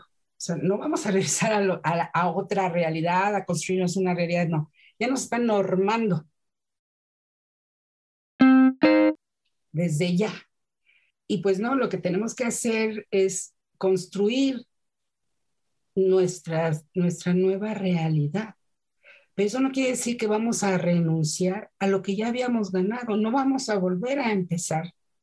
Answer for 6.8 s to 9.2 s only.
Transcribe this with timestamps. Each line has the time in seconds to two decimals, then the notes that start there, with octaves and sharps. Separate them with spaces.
8.41 C4
8.83 D#4 C5